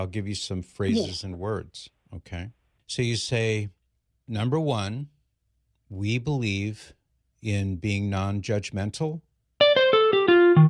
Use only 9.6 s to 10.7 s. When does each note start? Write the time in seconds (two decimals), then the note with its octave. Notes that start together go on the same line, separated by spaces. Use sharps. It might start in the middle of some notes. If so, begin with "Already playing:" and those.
9.61 D5
9.76 C5
9.93 A4
10.13 G4
10.28 F4
10.56 D#3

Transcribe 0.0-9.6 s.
I'll give you some phrases yes. and words. Okay. So, you say, number one, we believe in being non judgmental